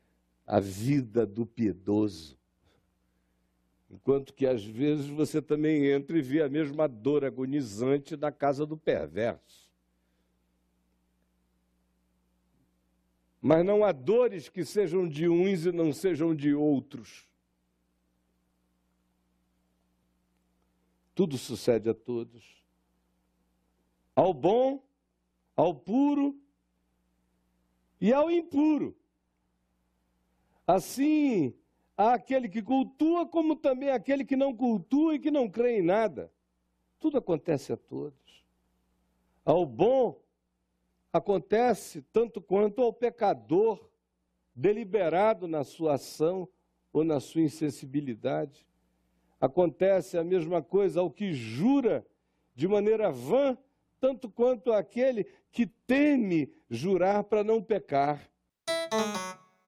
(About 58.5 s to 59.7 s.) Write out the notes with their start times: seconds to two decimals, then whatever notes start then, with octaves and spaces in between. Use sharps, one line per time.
58.68 E4
58.92 A3
58.99 G#3
59.15 F#3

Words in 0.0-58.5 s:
a vida do piedoso. Enquanto que às vezes você também entra e vê a mesma dor agonizante na casa do perverso. Mas não há dores que sejam de uns e não sejam de outros. Tudo sucede a todos. Ao bom, ao puro e ao impuro. Assim, há aquele que cultua, como também aquele que não cultua e que não crê em nada. Tudo acontece a todos. Ao bom, acontece tanto quanto ao pecador deliberado na sua ação ou na sua insensibilidade. Acontece a mesma coisa ao que jura de maneira vã, tanto quanto aquele que teme jurar para não pecar.